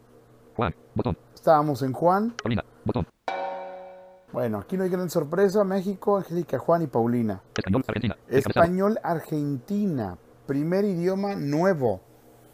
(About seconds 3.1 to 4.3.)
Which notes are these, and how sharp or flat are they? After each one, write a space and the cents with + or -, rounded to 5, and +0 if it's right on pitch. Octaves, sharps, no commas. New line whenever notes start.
F#3 +0 G5 -25